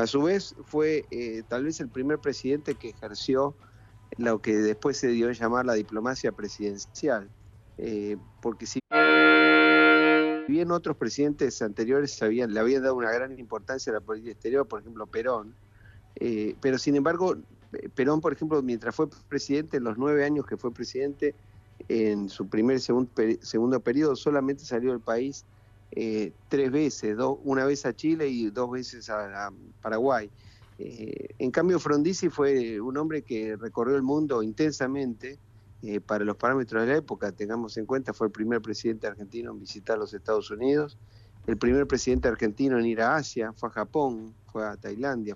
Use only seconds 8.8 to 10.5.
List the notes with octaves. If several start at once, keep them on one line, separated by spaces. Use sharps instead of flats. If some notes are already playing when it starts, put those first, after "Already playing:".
D#3 F5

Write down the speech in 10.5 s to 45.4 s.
bien otros presidentes anteriores habían, le habían dado una gran importancia a la política exterior, por ejemplo Perón, eh, pero sin embargo Perón, por ejemplo, mientras fue presidente, en los nueve años que fue presidente, en su primer y segundo periodo, solamente salió del país eh, tres veces, una vez a Chile y dos veces a, Paraguay. Eh, en cambio, Frondizi fue un hombre que recorrió el mundo intensamente eh, para los parámetros de la época. Tengamos en cuenta, fue el primer presidente argentino en visitar los Estados Unidos, el primer presidente argentino en ir a Asia, fue a Japón, fue a Tailandia,